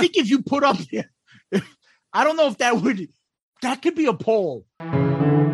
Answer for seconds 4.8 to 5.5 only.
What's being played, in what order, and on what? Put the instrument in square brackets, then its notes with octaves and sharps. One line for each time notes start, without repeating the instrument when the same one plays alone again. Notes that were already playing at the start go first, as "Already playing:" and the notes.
Already playing: [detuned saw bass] E3
[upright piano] C#3
D3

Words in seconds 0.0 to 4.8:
think if you put up, I don't know if that would, that could be a poll.